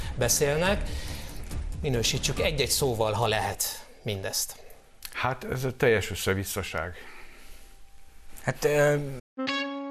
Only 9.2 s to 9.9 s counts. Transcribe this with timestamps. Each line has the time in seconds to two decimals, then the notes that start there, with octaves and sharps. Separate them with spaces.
9.38 C4
9.48 C#4 C#5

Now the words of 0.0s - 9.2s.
beszélnek. Minősítsük egy-egy szóval, ha lehet mindezt. Hát ez a teljes összevisszaság. Hát